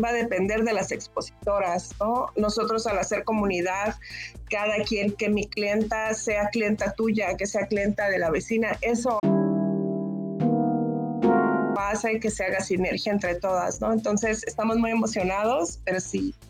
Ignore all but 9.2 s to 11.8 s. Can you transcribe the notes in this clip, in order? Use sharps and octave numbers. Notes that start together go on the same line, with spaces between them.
D#3 G3 C#4 E4
D#3 A#3 B3
G#3 A3 C4 F4 F#4 A#4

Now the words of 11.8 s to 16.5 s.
hace que se haga sinergia entre todas, ¿no? Entonces estamos muy emocionados, pero sí,